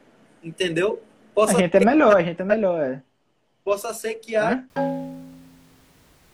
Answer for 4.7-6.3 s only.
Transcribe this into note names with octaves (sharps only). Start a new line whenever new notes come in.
E3 C4 C#5 G#5